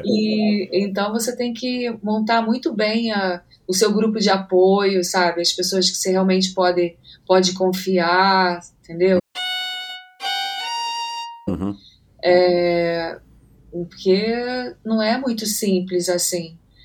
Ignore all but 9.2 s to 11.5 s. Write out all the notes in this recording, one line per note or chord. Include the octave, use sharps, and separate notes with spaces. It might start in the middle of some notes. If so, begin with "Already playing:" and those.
F#5
F#5 G5
A#5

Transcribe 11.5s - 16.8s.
Uhum. É, porque não é muito simples assim.